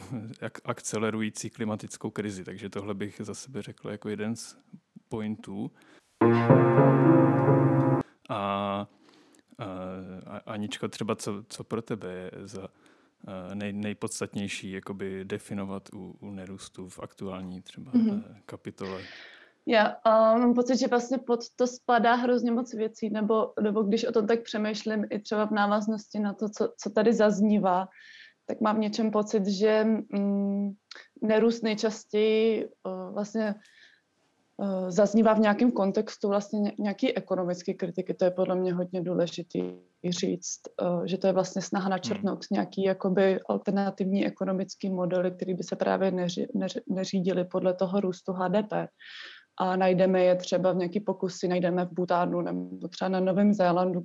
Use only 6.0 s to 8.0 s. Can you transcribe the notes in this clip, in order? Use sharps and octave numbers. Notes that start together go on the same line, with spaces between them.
A#2
C3
C#3
E3
C#3